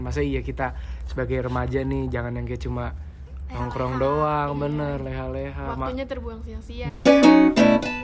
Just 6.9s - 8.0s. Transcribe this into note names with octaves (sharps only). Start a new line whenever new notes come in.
C#4 B4 D5 G#5
F#3 C#4 D#4 F#4
B2 A3 C#4 D4 E4
B4 A5